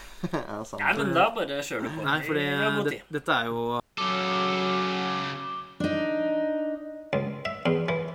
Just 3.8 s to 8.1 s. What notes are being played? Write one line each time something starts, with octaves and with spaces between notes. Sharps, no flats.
C#3 F#3 A4 D6 G7
D4 D#4
C#2
E5
E2
E3